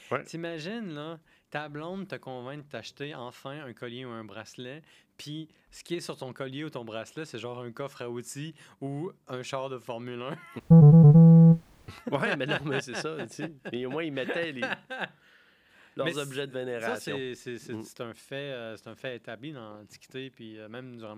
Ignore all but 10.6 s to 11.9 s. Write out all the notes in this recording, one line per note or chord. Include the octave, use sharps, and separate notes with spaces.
E3
D3
E3
D3
E3